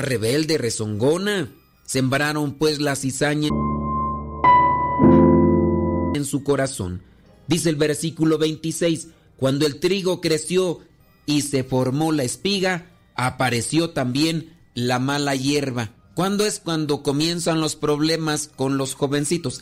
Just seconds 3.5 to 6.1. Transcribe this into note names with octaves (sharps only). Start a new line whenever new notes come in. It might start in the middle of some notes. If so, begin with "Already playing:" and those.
Already playing: D2 D3 A3 C6
B5
F2 E3 A3 C4